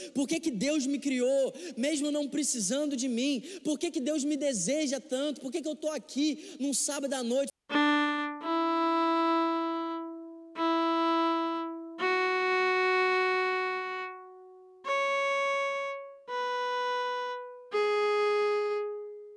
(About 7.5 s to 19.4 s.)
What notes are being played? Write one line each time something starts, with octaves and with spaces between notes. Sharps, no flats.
D4
E4
E4
F#4
C#5
B4
G#4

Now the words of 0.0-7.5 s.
Por que, que Deus me criou, mesmo não precisando de mim? Por que, que Deus me deseja tanto? Por que, que eu estou aqui num sábado à noite?